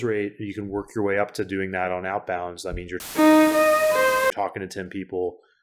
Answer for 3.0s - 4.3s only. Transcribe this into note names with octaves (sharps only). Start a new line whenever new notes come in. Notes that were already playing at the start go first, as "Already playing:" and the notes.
D#4
D#5
C5